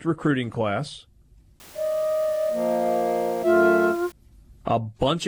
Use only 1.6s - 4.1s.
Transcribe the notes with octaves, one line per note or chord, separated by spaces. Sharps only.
D5 D#5
F3 A#3
F#2 A3 F4 E5